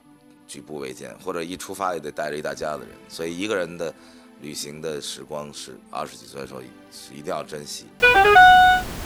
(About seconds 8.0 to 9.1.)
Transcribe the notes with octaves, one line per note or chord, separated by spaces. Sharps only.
B4
G4
G#4
F#5